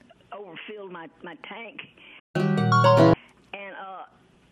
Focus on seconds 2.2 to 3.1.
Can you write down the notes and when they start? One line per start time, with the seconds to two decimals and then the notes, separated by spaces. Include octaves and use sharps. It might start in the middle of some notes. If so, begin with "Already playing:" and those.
2.35 D#3 F#3 G3 G4
2.57 A#2 F#5
2.72 C#6 F6
2.84 C#5 F#5 A#5 C6
2.97 C#3 E3 C#4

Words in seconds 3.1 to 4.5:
and uh,